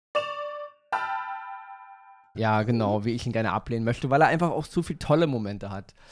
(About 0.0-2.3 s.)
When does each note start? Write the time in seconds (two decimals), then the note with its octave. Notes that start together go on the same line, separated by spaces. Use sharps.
0.15 D5 C#6 E7 F7
0.92 G5 A5 B5 E6 F6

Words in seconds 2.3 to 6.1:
Ja, genau, wie ich ihn gerne ablehnen möchte, weil er einfach auch zu viele tolle Momente hat.